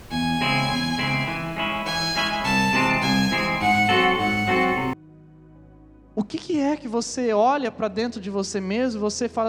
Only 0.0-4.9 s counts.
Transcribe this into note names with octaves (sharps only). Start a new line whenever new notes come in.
E2 G#5
C#3 G#3 C4 E4
E2
C#3 G#3 C4 E4
E3
G#3 C#4 E4
E3 G#5
G#3 C#4 E4
C2 A5
C3 E3 G#3 C4
C2 G#5
C3 E3 G#3 C4
G#2 F#5
F#3 C4 F#4 A4
G#2 F#5
F#3 C4 F#4 A4
C3